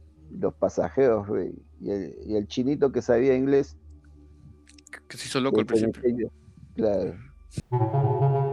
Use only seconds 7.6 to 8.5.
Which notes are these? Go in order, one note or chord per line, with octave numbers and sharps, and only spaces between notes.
B2
A2
C#3
A2
B2
C#3
C#3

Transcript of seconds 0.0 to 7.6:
los pasajeros, y el, chinito que sabía inglés. Que se hizo loco al principio. claro,